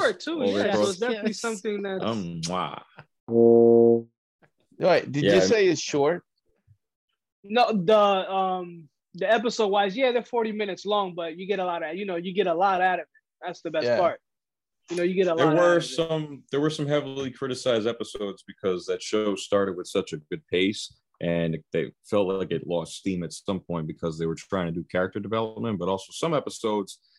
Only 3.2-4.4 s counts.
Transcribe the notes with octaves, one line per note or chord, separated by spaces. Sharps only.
A#2